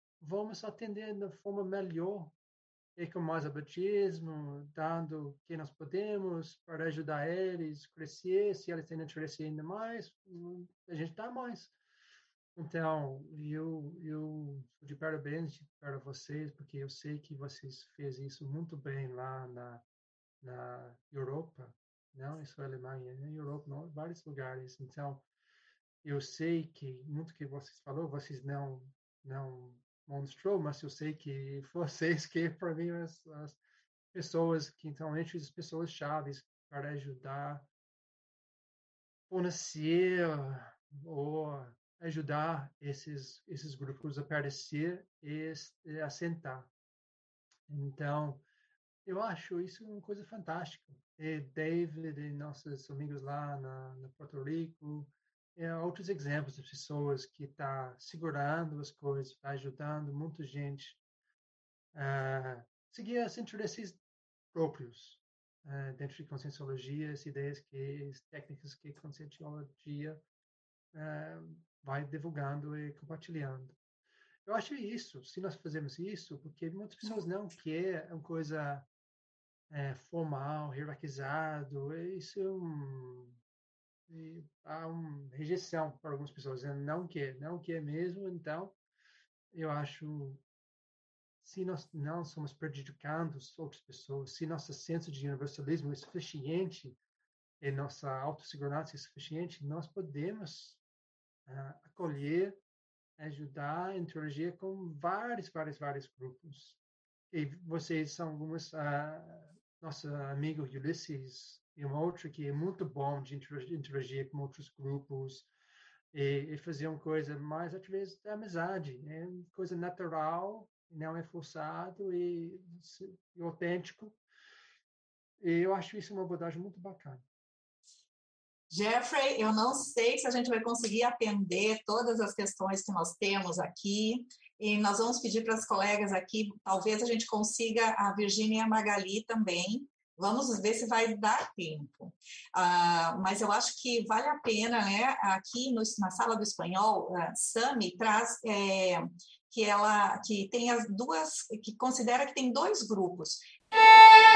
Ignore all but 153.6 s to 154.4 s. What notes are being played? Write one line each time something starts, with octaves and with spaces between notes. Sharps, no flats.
A4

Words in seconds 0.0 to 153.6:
vamos atender da forma melhor e com mais abatismo, dando o que nós podemos para ajudar eles a crescer, se eles têm interesse ainda mais, a gente dá mais. Então, eu, eu sou de parabéns para vocês, porque eu sei que vocês fez isso muito bem lá na, na Europa, não é só Alemanha, na Europa, em vários lugares. Então, eu sei que muito que vocês falou, vocês não não mostrou, mas eu sei que vocês que para mim as, as pessoas que estão entre as pessoas chaves para ajudar conhecer ou ajudar esses esses grupos a aparecer e a sentar. Então, eu acho isso uma coisa fantástica. E David e nossos amigos lá na, Porto Rico, e outros exemplos de pessoas que está segurando as coisas, está ajudando muita gente a seguir os interesses próprios uh, dentro de conscienciologia, as ideias que, as técnicas que conscienciologia uh, vai divulgando e compartilhando. Eu acho isso, se nós fazemos isso, porque muitas pessoas não querem uma coisa é, formal, hierarquizado, isso é um, há uma rejeição para algumas pessoas, dizendo não quer, não quer mesmo, então eu acho se nós não somos prejudicando outras pessoas, se nosso senso de universalismo é suficiente e nossa autossegurança é suficiente, nós podemos acolher, ajudar, interagir com vários, vários, vários grupos. E vocês são algumas, uh, nosso amigo Ulysses e uma outra que é muito bom de interagir com outros grupos e, e fazer uma coisa mais através da amizade, né? coisa natural, não é forçado e, e autêntico. E eu acho isso uma abordagem muito bacana. Jeffrey, eu não sei se a gente vai conseguir atender todas as questões que nós temos aqui, e nós vamos pedir para as colegas aqui, talvez a gente consiga a Virginia e a Magali também. Vamos ver se vai dar tempo. Uh, mas eu acho que vale a pena, né? Aqui no, na sala do espanhol, uh, Sami traz é, que ela que tem as duas, que considera que tem dois grupos